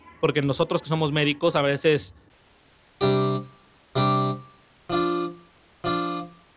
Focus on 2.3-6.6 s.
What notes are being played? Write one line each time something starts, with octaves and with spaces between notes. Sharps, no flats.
C3 G3 D4 G4
C3 G3 D4 G4
F3 D4 F4
F3 D4 F4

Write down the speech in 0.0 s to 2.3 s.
Porque nosotros que somos médicos a veces